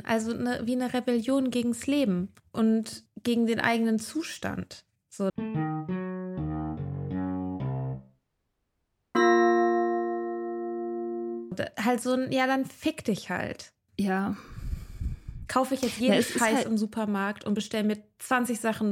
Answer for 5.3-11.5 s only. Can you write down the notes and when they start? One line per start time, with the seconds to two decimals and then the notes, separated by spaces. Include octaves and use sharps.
5.38 A3
5.54 D#3
5.89 F#3
6.37 D#2
6.77 F#1
7.10 F#2
7.60 C2
9.15 A#3 F4 E6 A#6